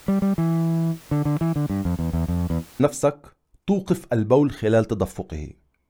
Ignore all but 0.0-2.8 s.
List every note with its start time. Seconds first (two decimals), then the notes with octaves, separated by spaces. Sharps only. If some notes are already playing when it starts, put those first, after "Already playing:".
0.08 G3
0.22 G3
0.38 E3
1.11 D3
1.25 D3
1.41 E3
1.56 D3
1.70 G2
1.85 F2
1.99 E2
2.13 E2
2.28 F2
2.50 E2